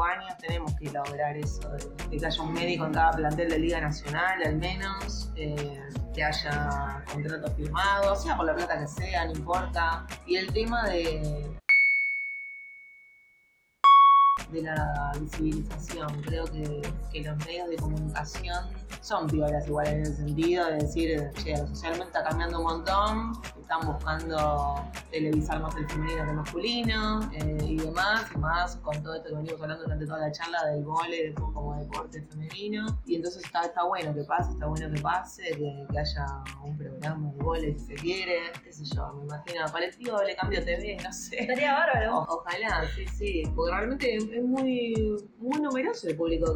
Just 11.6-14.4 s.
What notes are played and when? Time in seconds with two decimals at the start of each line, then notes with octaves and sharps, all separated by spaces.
11.69 C#7
13.84 C#6